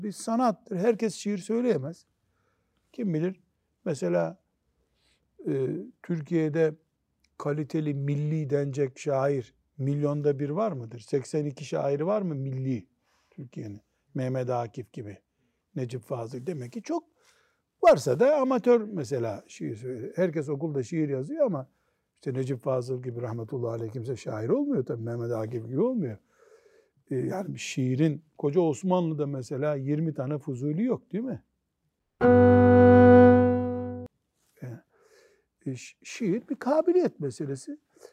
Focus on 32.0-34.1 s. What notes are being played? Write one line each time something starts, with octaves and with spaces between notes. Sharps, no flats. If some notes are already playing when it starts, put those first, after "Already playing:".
G2 B3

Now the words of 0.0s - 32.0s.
Bir sanattır. Herkes şiir söyleyemez. Kim bilir? Mesela e, Türkiye'de kaliteli milli denecek şair milyonda bir var mıdır? 82 şairi var mı milli Türkiye'nin? Mehmet Akif gibi, Necip Fazıl demek ki çok varsa da amatör mesela şiir. Herkes okulda şiir yazıyor ama işte Necip Fazıl gibi rahmetullahi aleyh kimse şair olmuyor tabii Mehmet Akif gibi olmuyor. Ee, yani şiirin koca Osmanlı'da mesela 20 tane fuzuli yok değil mi?